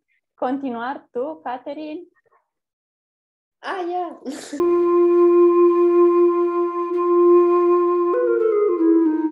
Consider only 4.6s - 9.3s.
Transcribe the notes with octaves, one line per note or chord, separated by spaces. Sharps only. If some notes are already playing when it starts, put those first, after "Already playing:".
Already playing: F4
F4
B4
A#4
A4
G#4
F4
E4
D#4